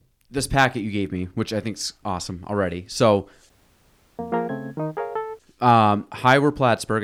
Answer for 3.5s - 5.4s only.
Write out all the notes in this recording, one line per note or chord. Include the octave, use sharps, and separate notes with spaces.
F2 A#3
F3 A#3 F4 G#4 A#4
C#3 A3 C4 G#6
D#3 D#4
G#4 A#4 C#5 F5
A4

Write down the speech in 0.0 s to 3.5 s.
this packet you gave me, which I think's awesome already. So,